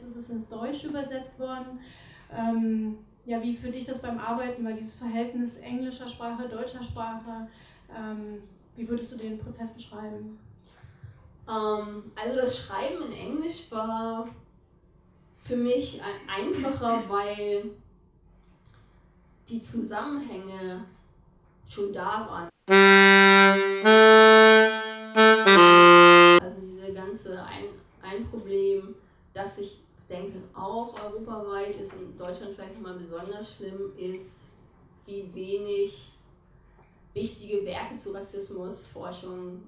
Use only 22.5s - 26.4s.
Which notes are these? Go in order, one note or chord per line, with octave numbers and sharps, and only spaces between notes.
G3
A3
A3
G3
F3